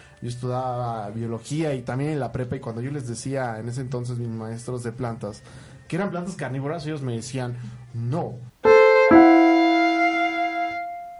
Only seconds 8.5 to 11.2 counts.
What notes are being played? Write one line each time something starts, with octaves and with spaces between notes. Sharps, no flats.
A4 C5
E4 F5 F#5